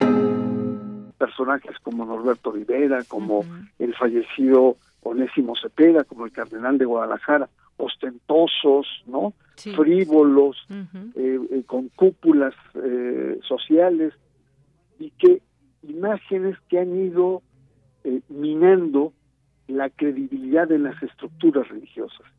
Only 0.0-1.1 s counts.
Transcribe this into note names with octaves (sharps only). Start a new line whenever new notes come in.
G#2 B2 C4 G#4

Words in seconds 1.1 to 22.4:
Personajes como Norberto Rivera, como el fallecido Onésimo Cepeda, como el cardenal de Guadalajara, ostentosos, ¿no? Frívolos, eh, eh, con cúpulas sociales, y que imágenes que han ido eh, minando la credibilidad de las estructuras religiosas.